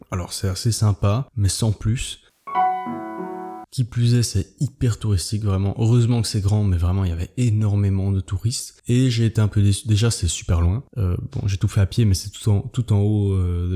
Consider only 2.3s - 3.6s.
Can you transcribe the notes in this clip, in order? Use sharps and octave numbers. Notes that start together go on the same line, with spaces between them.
C#6
F#3 F#5 B5
A2
F#3